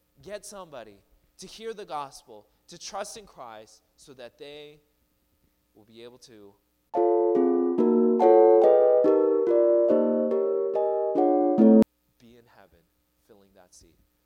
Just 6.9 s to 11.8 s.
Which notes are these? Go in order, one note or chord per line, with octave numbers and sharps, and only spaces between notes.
F4 A4 C#5 F5 A5
C4 F4 G#4
A#3 D#4 F#4 A#4
F4 A4 C#5 F#5 A5
G#4 B4 D#5 G5
D#4 G4 A#4
F4 A#4 D5
A#3 D#4 G4 C5 D#5
G4 A#4 C#5
G4 A#4 D#5 G#5
D4 F4 G#4 C#5 F#5
A3 C4 E4 A4 C#5